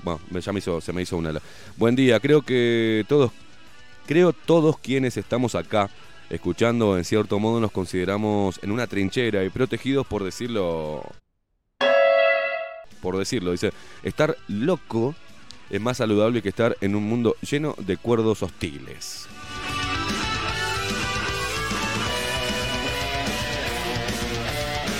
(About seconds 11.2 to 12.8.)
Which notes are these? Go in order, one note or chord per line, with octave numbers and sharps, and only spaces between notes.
C#5 E5 F5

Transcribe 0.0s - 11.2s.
Bueno, ya me hizo, se me hizo una. la- Buen día, creo que todos, creo todos quienes estamos acá escuchando, en cierto modo nos consideramos en una trinchera y protegidos por decirlo,